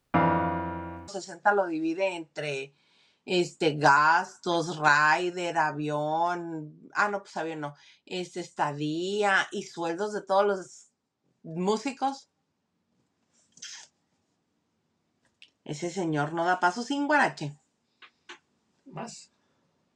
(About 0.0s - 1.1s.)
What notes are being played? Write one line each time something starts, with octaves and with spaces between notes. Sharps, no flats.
F2 E3 D4 F5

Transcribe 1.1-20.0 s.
60% lo divide entre este gastos, rider, avión, ah, no, pues avión no, este estadía y sueldos de todos los músicos. Ese señor no da paso sin guarache. Más.